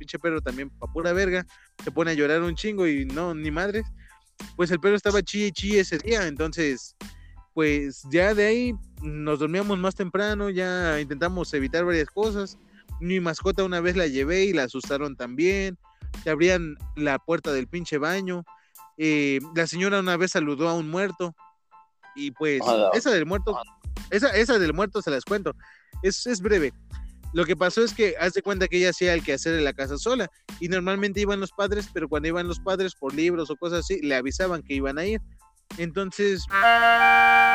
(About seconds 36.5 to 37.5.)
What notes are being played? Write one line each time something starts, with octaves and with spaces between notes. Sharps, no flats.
G3
A#3 F5
F5
G5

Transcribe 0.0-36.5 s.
pinche perro también pa' pura verga, se pone a llorar un chingo y no, ni madres. Pues el perro estaba y chille ese día. Entonces, pues ya de ahí nos dormíamos más temprano, ya intentamos evitar varias cosas. Mi mascota una vez la llevé y la asustaron también. Se abrían la puerta del pinche baño eh, la señora una vez saludó a un muerto. Y pues esa del muerto, esa, esa del muerto se las cuento, es, es breve. Lo que pasó es que haz de cuenta que ella hacía el quehacer en la casa sola. Y normalmente iban los padres, pero cuando iban los padres por libros o cosas así, le avisaban que iban a ir. Entonces,